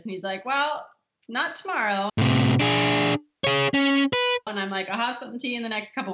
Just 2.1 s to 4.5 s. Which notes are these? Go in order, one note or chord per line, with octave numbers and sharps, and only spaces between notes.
A2 C3
D4 G#4
G#4 C#5
C#4
B4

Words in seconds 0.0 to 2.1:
and he's like well not tomorrow